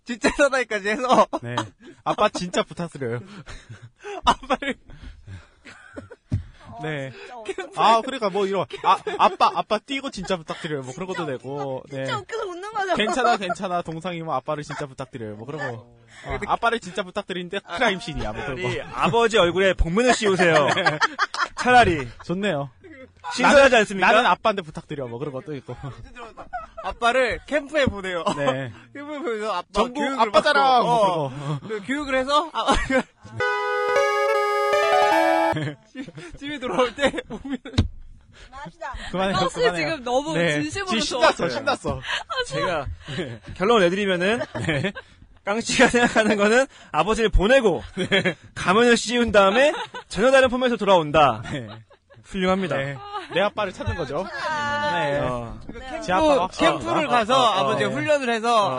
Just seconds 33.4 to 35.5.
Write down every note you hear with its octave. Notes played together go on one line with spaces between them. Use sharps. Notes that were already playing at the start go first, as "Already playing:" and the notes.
Already playing: G#4 B4
B4
C#5
A4
G#4
D5
E5
F#5
G#5
E4 A5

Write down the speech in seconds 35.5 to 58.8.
집- 집에 돌아올 때 보면. 버스 그만해요. 지금 너무 네. 진심으로 지금 신났어. 좋아했어요. 신났어. 제가 결론을 내드리면은 깡씨가 생각하는 거는 아버지를 보내고 가면을 씌운 다음에 전혀 다른 포맷으로 돌아온다. 네. 훌륭합니다. 네. 내 아빠를 찾는 거죠. 네. 어, 제 아빠가 캠프를 어, 가서 어, 어, 아버지가 어. 훈련을 해서 어.